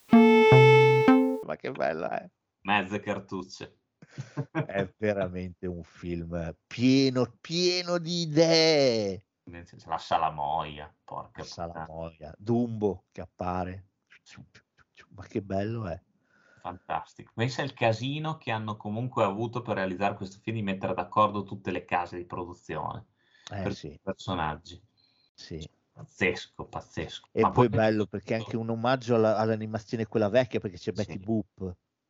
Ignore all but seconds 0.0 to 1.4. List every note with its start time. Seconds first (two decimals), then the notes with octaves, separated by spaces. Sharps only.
0.13 A#3 A4
0.52 C3
1.08 C4